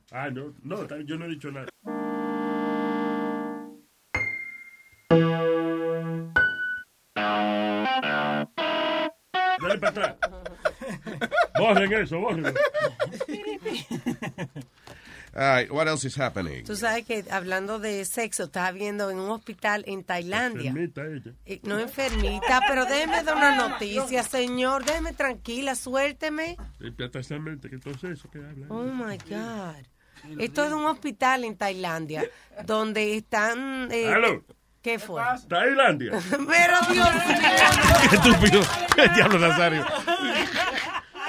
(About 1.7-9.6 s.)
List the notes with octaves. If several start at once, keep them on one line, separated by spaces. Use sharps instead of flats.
D#3 G#3 A#3 D4
C7
E3
F#6
G#2
C4 G5
D2
D#4 E4
F#4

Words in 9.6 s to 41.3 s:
Dale para atrás. Borren eso, borren. All right, what else is happening? Tú sabes que hablando de sexo, estaba viendo en un hospital en Tailandia. Enfermita ella. Eh, No enfermita, pero déjeme dar una noticia, señor. Déjeme tranquila, suélteme. Y precisamente, que entonces eso que habla. Oh my God. Esto es un hospital en Tailandia donde están. eh, ¿Aló? ¿Qué fue? Tailandia. Pero Dios mío. Qué estúpido. El diablo Nazario.